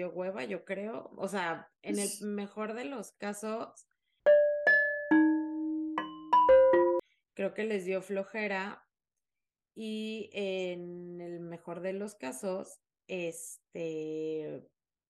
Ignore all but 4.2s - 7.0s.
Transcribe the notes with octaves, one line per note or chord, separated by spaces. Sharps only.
D5
D#5
D#4
C6
B5
C5
F4